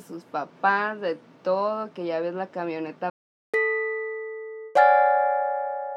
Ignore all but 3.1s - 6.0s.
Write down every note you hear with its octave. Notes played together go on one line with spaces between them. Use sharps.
A4 B6
C#5 D5 F#5 G#5 F6 A6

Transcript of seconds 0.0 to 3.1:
sus papás, de todo, que ya ves la camioneta